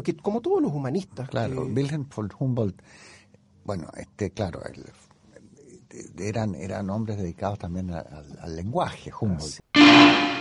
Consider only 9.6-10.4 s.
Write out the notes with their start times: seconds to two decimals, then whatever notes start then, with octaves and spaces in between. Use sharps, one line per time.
9.76 D4
9.81 F4
9.85 C#4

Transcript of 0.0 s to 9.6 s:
que como todos los humanistas. Claro, Wilhelm von Humboldt, bueno, este, claro, el, eran, eran hombres dedicados también al, lenguaje, Humboldt